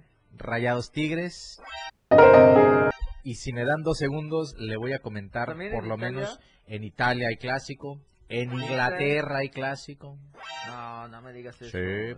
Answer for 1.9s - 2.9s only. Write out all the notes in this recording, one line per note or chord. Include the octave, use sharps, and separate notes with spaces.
G1 D#5
A#4
C5
C3 D#5
G1 G#4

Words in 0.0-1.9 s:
Rayados Tigres.